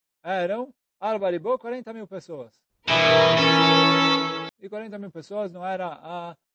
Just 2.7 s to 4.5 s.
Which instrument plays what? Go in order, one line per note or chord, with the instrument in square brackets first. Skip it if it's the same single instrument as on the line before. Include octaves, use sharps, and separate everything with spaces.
[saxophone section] G2 G#4 E5 [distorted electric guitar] B2 [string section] E3 A#4 B4
[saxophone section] C#4 [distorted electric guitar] A4